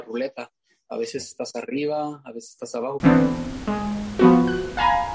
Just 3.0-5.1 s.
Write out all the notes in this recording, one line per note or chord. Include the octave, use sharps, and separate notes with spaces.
D3 E3 B3 C4 D4
G#3
F3 B3 F#4
F#6
F5 G#5 A#5 B5